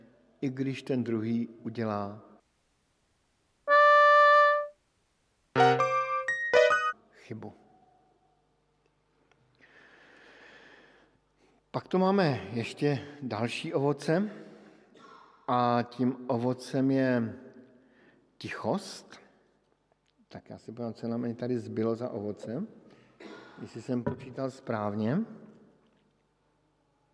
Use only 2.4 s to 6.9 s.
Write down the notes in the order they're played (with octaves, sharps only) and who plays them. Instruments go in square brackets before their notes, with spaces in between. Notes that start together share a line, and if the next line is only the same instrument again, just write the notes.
[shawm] D5
[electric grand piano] C3 A#4 F#5
C5 D6
A#6
B4 D5 D#5
D#6 F#6